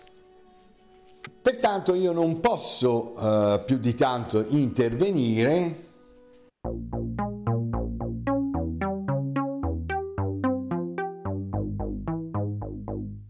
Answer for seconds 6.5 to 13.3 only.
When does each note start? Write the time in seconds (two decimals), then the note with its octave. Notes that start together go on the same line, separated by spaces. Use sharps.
6.65 A#1
6.93 A#1
7.19 G#3
7.47 A#2
7.73 A#1
8.01 A#1
8.27 C#4
8.54 E2
8.81 G3
9.08 C#3
9.36 C#4
9.63 E2
9.90 G4
10.18 G2
10.44 C4
10.71 F3
10.98 G4
11.25 G2
11.53 G#1
11.80 G#1
12.08 E3
12.34 G#2
12.62 G#1
12.88 G#1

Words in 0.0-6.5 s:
Pertanto io non posso uh, più di tanto intervenire